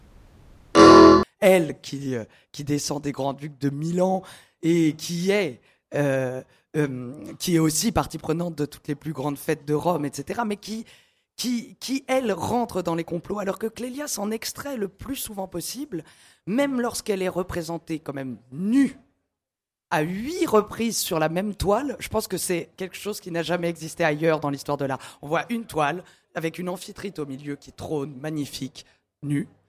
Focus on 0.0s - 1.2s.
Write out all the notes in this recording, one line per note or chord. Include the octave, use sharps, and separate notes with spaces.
E2 G#2 B2 E4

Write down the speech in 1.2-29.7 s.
elle qui euh, qui descend des grands ducs de Milan et qui est euh, euh, qui est aussi partie prenante de toutes les plus grandes fêtes de Rome, etc. Mais qui qui qui elle rentre dans les complots, alors que Clélia s'en extrait le plus souvent possible, même lorsqu'elle est représentée quand même nue à huit reprises sur la même toile, je pense que c'est quelque chose qui n'a jamais existé ailleurs dans l'histoire de l'art. On voit une toile avec une amphitrite au milieu qui trône magnifique, nue,